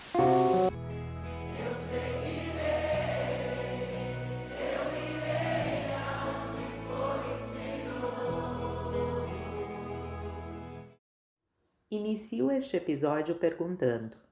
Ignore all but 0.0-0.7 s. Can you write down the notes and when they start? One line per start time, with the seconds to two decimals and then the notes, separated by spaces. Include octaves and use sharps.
0.15 F4
0.19 C3 F#4
0.53 F#3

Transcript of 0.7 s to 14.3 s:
Eu seguirei, eu irei aonde for o Senhor. Inicio este episódio perguntando: